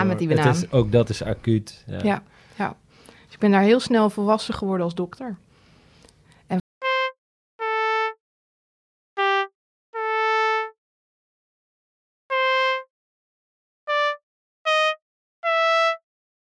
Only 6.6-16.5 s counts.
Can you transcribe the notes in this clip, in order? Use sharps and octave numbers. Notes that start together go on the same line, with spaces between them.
C5
A4
G4
A4
C5
D5
D#5
E5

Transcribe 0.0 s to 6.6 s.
door. met die banaan. is, ook dat is acuut. Ja. Ja. ja. Dus ik ben daar heel snel volwassen geworden als dokter. En